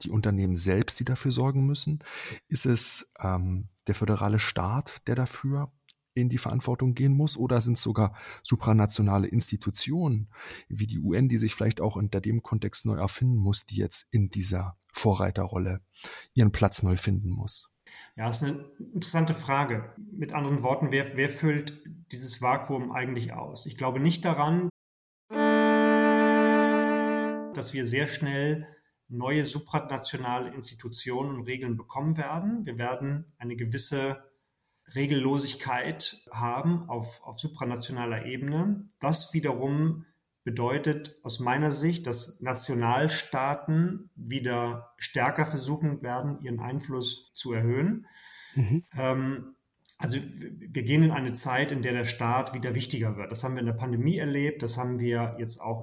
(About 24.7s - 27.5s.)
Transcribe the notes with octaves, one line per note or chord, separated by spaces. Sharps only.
A3 D4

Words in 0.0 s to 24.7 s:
die Unternehmen selbst, die dafür sorgen müssen? Ist es ähm, der föderale Staat, der dafür in die Verantwortung gehen muss? Oder sind es sogar supranationale Institutionen wie die UN, die sich vielleicht auch unter dem Kontext neu erfinden muss, die jetzt in dieser Vorreiterrolle ihren Platz neu finden muss? Ja, das ist eine interessante Frage. Mit anderen Worten, wer, wer füllt dieses Vakuum eigentlich aus? Ich glaube nicht daran,